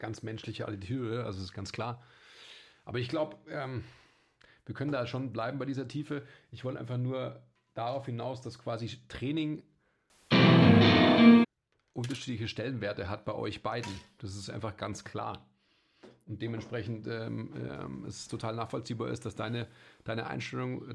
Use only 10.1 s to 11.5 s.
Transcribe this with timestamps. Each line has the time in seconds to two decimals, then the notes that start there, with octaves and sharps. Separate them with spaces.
10.32 B2 E3 F#3 G3 A3 C4
10.61 F2 G#2 A#3
10.81 A3 B3 D#4 F4 F#4
11.18 A#3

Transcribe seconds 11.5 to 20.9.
unterschiedliche Stellenwerte hat bei euch beiden. Das ist einfach ganz klar. Und dementsprechend ähm, ähm, es total nachvollziehbar ist, dass deine, deine Einstellung,